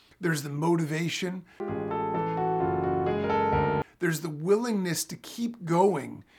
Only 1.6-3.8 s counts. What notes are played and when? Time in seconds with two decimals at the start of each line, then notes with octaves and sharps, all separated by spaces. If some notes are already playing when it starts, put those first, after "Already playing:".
Already playing: G#3 F4 G4
1.68 A1 G#4
1.91 A4
2.14 E3 A4
2.37 F#4
2.60 F#1 F4
2.84 F#4
3.06 G#3 G#4
3.24 A#4
3.30 A4
3.52 D2 A#4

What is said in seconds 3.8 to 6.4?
there's the willingness to keep going